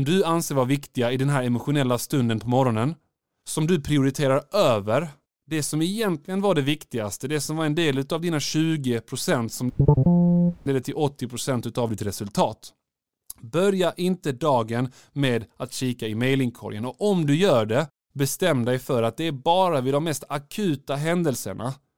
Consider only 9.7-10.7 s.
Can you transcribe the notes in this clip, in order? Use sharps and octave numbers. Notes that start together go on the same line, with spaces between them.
C#3
D3
C3
F3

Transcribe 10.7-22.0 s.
ledde till 80% av ditt resultat. Börja inte dagen med att kika i mailinkorgen och om du gör det, bestäm dig för att det är bara vid de mest akuta händelserna